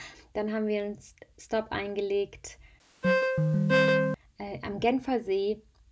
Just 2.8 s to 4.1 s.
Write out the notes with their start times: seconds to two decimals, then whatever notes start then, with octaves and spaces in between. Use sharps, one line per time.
3.04 F#3 C5
3.38 D#3
3.54 G3
3.70 C4 C5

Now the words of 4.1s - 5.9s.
äh, am Genfer See.